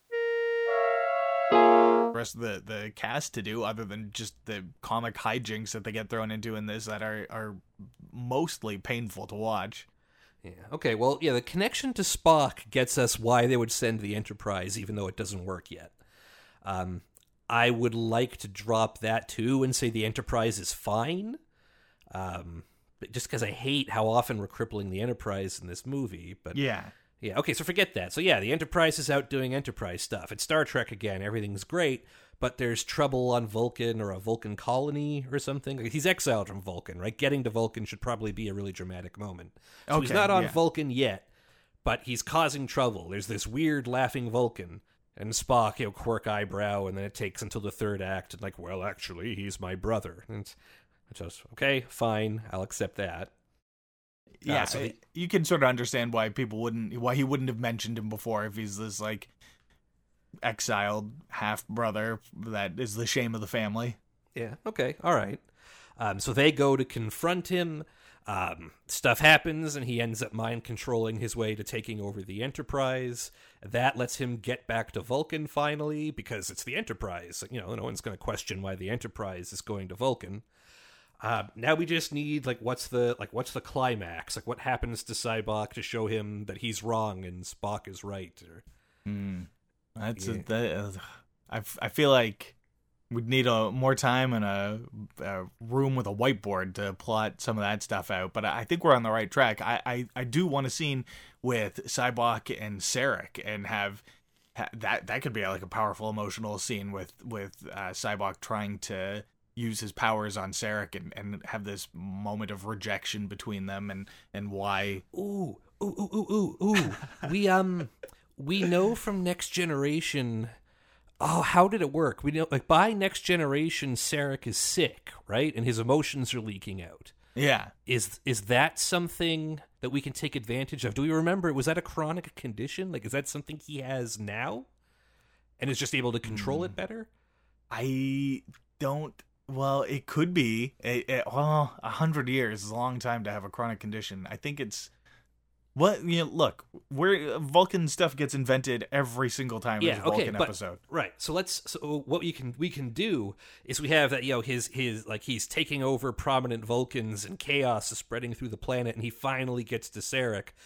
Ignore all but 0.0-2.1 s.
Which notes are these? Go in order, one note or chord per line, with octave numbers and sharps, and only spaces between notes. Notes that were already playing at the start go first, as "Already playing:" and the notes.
A#4
C#5 E5 F5
A#3 F4 G#4 G#5